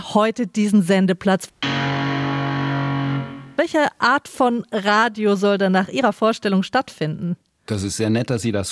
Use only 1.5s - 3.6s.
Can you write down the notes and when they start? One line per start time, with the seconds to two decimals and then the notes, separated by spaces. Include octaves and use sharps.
1.64 C#3 A#3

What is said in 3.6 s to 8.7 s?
Welche Art von Radio soll da nach Ihrer Vorstellung stattfinden? Das ist sehr nett, dass Sie das